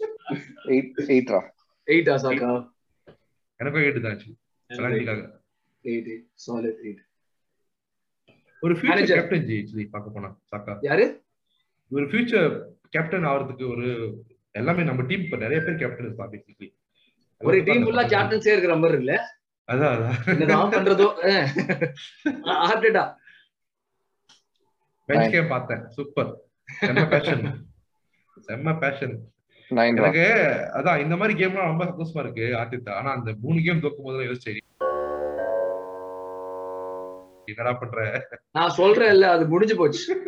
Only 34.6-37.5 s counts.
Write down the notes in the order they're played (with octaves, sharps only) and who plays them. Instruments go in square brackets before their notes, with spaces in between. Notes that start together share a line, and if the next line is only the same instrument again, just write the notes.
[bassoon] D2 [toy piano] D4 C5 C#6
[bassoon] F#2 [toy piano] C#5 E5